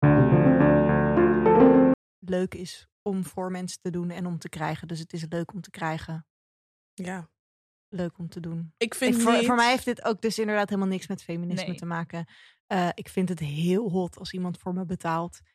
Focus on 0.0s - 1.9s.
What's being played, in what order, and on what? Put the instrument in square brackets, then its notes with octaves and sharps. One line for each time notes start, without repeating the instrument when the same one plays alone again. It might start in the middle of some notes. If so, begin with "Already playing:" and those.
[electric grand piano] D2 [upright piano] D3
[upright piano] C3
[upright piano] D3 [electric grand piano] F3
[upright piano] C4
[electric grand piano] D2 [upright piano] D4
[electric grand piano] D2
[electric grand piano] D2 [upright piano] F4
[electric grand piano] F3 [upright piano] A4
[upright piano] A#3
C4
C4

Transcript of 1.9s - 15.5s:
leuk is om voor mensen te doen en om te krijgen. Dus het is leuk om te krijgen. Ja. Leuk om te doen. Ik vind Ik, voor, niet- voor mij heeft dit ook dus inderdaad helemaal niks met feminisme Nee. te maken. Eh, ik vind het heel hot als iemand voor me betaalt.